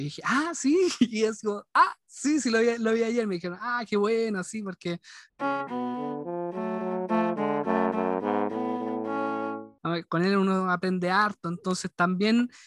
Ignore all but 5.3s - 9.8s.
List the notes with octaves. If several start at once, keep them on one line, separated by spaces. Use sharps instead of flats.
C#3 C#4
B2 B3
D3
F3
F#3 A3
F#3
F3 A3
D3 G#3
F#2 A3
F#2 A3
G#2 B3
A2 B3
A2
C#4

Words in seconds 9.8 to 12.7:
con él uno aprende harto, entonces también